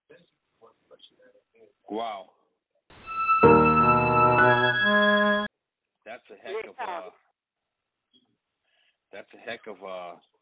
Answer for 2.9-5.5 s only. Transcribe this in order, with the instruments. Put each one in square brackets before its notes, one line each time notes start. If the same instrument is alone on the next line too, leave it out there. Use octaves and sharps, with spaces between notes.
[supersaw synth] E6
[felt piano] D#2 A#3 [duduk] G3
[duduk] B2
[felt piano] F#6 [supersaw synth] G#6
[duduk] G#3